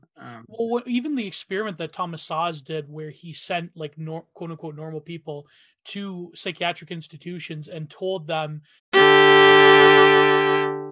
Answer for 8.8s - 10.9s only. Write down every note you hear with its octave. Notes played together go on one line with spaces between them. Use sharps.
D3 G4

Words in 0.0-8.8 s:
Um, Well, what, even the experiment that Thomas Szasz did, where he sent like nor, quote unquote normal people to psychiatric institutions and told them